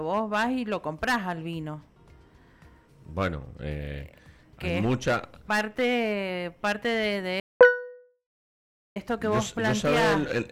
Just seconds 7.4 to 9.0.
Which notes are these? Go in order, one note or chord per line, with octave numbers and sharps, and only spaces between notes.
B4 F#6 A#6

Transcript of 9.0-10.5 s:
esto que vos planteás.